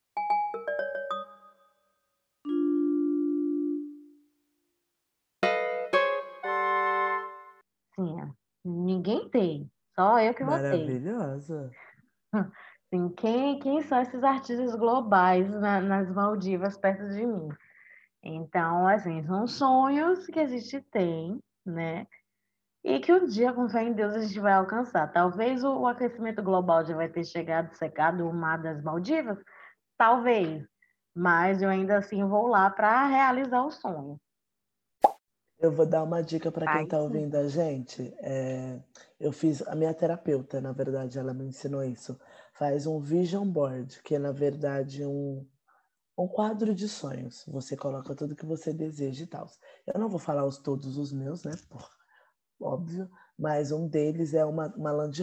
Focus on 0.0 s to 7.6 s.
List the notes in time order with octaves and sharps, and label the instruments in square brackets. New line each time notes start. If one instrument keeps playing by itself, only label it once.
[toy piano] G#5
G#5
A#4
D5
C#5
C#5
D#6
[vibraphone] D4 F4
[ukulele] A4 B4 D#5 F5
G#4 C5 C#5
[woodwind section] G3 A4 F#5 A5 C6